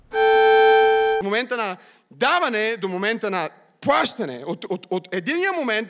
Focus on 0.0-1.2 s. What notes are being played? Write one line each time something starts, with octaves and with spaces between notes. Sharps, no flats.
A4 G5